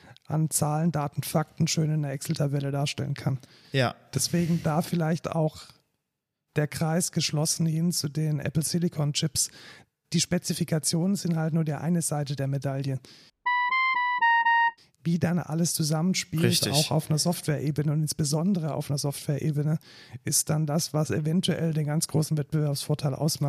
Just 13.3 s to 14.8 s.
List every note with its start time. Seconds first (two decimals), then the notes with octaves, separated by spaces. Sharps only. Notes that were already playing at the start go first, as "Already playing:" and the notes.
13.46 B5
13.71 C6
13.96 B5
14.21 A#5
14.45 A#5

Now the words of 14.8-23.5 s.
Wie dann alles zusammenspielt, Richtig. auch auf einer Software-Ebene und insbesondere auf einer Software-Ebene, ist dann das, was eventuell den ganz großen Wettbewerbsvorteil ausmacht.